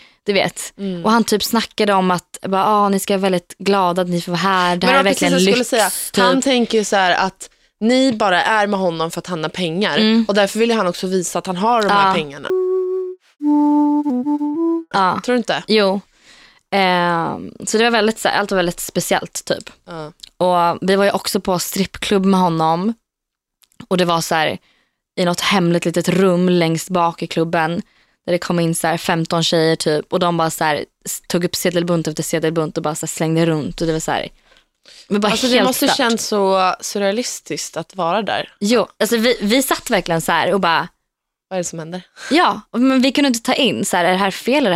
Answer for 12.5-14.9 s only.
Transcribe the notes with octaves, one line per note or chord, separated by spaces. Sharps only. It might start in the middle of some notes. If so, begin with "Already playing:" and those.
Already playing: F#4
D4
D4
B3
D4
D4
E4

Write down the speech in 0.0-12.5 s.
du vet. Mm. Och han typ snackade om att bara, ah, ni ska vara väldigt glada att ni får vara här. Det här Men är verkligen lyx. skulle säga. typ. Han tänker ju så här att ni bara är med honom för att han har pengar Mm. och därför vill han också visa att han har de här Ja, pengarna.